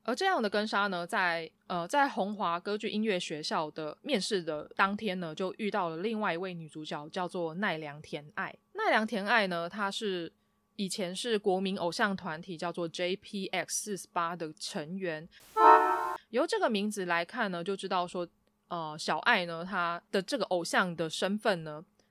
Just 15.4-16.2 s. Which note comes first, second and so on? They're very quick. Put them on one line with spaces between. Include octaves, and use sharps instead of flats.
A4 F4 D#4 F#4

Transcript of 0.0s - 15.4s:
而这样的根纱呢，在呃在红华歌剧音乐学校的面试的当天呢，就遇到了另外一位女主角，叫做奈良田爱。奈良田爱呢，她是 以前是国民偶像团体叫做 JPX 四十八的成员。